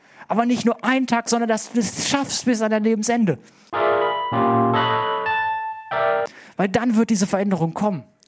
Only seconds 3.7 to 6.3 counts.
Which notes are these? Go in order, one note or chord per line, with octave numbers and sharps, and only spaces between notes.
F4 G#4 A#4 D5 E5
B5
A#2 A#3 C#4 F4 G4
A4 C#5 D#5 B5 F#6
A5
A#4 D5 E5 G5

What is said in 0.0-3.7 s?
Aber nicht nur einen Tag, sondern dass du es schaffst bis an dein Lebensende.